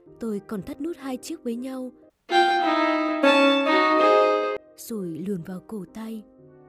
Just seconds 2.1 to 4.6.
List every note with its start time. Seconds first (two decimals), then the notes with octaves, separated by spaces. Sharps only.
2.29 F4 G5
2.61 D#4 E4
3.23 C#4 C#5 A5
3.66 D#4 F#4 D#5
3.99 G#4 C5